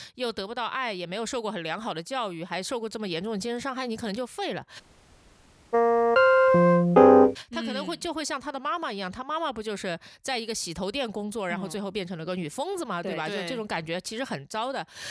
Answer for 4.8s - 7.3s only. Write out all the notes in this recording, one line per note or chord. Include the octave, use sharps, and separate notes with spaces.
A#3
C5 F6
F3
G2 C4 G#4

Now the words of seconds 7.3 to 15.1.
他可能会就会像他的妈妈一样，他妈妈不就是在一个洗头店工作，然后最后变成了个女疯子嘛，对吧？就这种感觉其实很糟的。